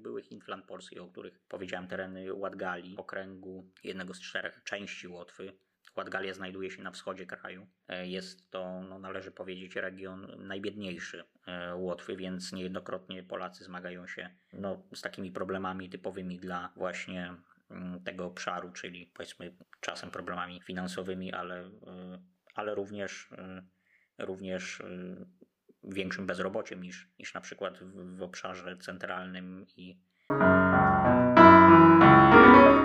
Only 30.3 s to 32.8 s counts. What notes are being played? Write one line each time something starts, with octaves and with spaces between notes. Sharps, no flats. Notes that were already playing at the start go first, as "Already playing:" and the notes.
Already playing: C#3 D#4
F#2
C#2
B2
F#2 E4
E3
C#2
C#3 A#3
B3
C#4
D#4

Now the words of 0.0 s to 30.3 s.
byłych inflan polskich, o których powiedziałem, tereny Ładgali, okręgu, jednego z czterech części Łotwy. Ładgalia znajduje się na wschodzie kraju. Jest to, no, należy powiedzieć, region najbiedniejszy e, Łotwy, więc niejednokrotnie Polacy zmagają się no, z takimi problemami typowymi dla właśnie tego obszaru, czyli powiedzmy czasem problemami finansowymi, ale, y, ale również, y, również y, większym bezrobociem niż, niż na przykład w, w obszarze centralnym i,